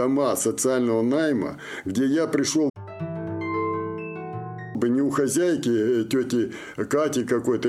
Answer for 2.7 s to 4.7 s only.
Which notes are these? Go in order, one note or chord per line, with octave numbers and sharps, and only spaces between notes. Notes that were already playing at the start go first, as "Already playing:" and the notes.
G2
E5
E3
A3
G2
C6
A4
A3
E7
F#4
A#2
A#6